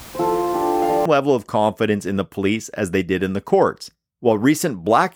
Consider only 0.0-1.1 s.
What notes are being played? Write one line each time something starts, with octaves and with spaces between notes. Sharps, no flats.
F3 F4 A4 C5
D4 F4 G4 C5
F5
F3 A4 D5